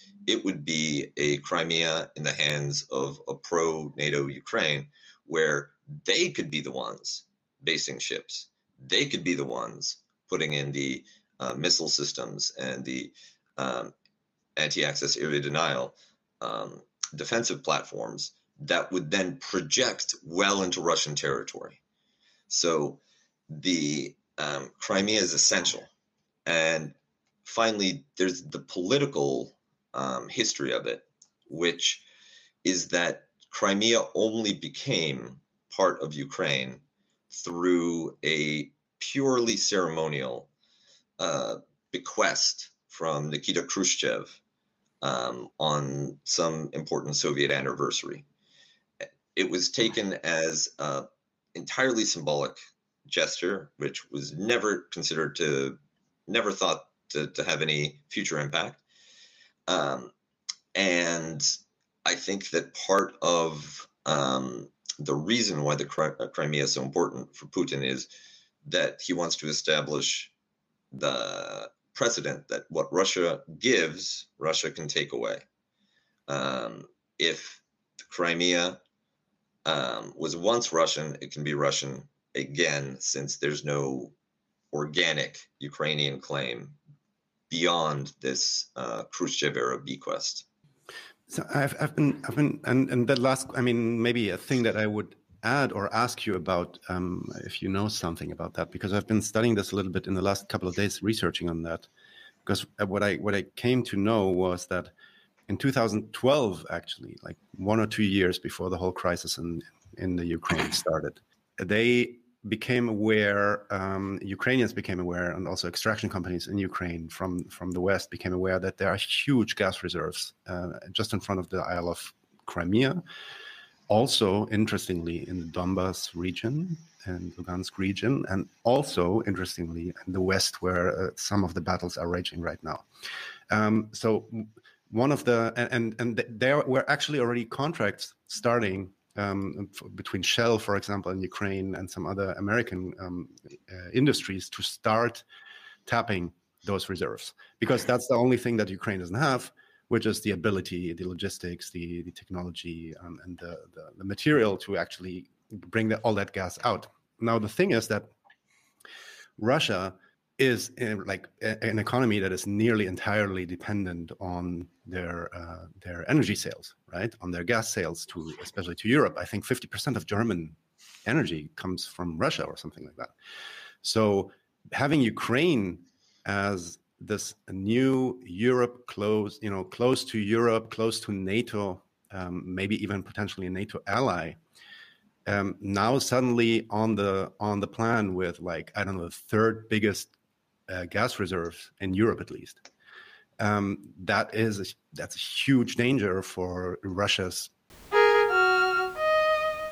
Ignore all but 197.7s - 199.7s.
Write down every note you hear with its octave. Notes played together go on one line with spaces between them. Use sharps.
G#4 A#4
F#4 F6
D#5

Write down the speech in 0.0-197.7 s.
It would be a Crimea in the hands of a pro NATO Ukraine, where they could be the ones basing ships. They could be the ones putting in the uh, missile systems and the um, anti-access area denial um, defensive platforms that would then project well into Russian territory. So the um, Crimea is essential. And finally, there's the political um, history of it, which is that Crimea only became part of Ukraine through a purely ceremonial uh, bequest from Nikita Khrushchev um, on some important Soviet anniversary. It was taken as an entirely symbolic gesture, which was never considered to, never thought to, to have any future impact. Um, and I think that part of um, the reason why the Crimea is so important for Putin is that he wants to establish the precedent that what Russia gives, Russia can take away. Um, if the Crimea um, was once Russian, it can be Russian again, since there's no organic Ukrainian claim beyond this uh, Khrushchev era bequest. So I've, I've been, I've been, and, and that last, I mean, maybe a thing that I would add or ask you about um, if you know something about that because I've been studying this a little bit in the last couple of days, researching on that. Because what I what I came to know was that in 2012, actually, like one or two years before the whole crisis in in the Ukraine started, they became aware. Um, Ukrainians became aware, and also extraction companies in Ukraine from from the West became aware that there are huge gas reserves uh, just in front of the Isle of Crimea also interestingly in the Donbas region and Lugansk region, and also interestingly in the west, where uh, some of the battles are raging right now. Um, so one of the and and there were actually already contracts starting um, between Shell, for example, in Ukraine, and some other American um, uh, industries to start tapping those reserves because that's the only thing that Ukraine doesn't have which is the ability, the logistics, the, the technology, um, and the, the, the, material to actually bring the, all that gas out. Now, the thing is that Russia is in, like an economy that is nearly entirely dependent on their uh, their energy sales, right? On their gas sales to especially to Europe. I think fifty percent of German energy comes from Russia or something like that. So having Ukraine as this new Europe close, you know, close to Europe, close to NATO, um, maybe even potentially a NATO ally. Um, now suddenly on the on the plan with like I don't know the third biggest uh, gas reserves in Europe at least. Um, that is a, that's a huge danger for Russia's